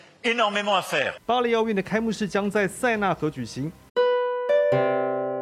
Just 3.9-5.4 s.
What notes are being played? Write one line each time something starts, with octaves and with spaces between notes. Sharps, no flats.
B4
D5
C3